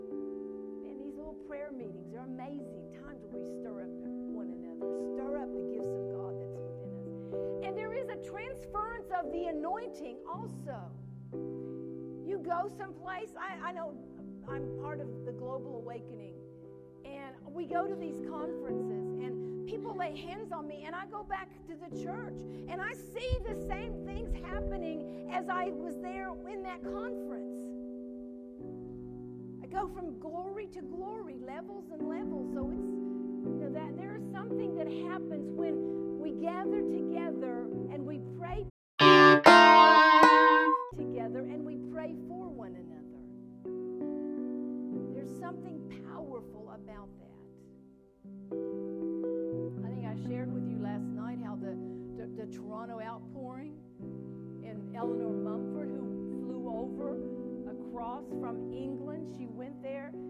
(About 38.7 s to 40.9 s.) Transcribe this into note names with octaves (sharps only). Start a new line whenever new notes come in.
D3 F#4 G4 D6
A3 D#4 F4 C6
B4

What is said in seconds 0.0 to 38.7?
Man, these little prayer meetings are amazing times where we stir up one another, stir up the gifts of God that's within us. And there is a transference of the anointing also. You go someplace, I, I know I'm part of the Global Awakening, and we go to these conferences, and people lay hands on me, and I go back to the church, and I see the same things happening as I was there in that conference. I go from glory to glory, levels and levels. So it's you know that there is something that happens when we gather together and we pray